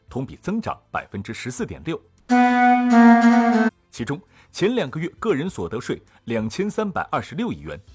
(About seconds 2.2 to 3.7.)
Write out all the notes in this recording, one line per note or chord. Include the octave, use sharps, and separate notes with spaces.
B3
A#3
A#3
B3
A#3
A3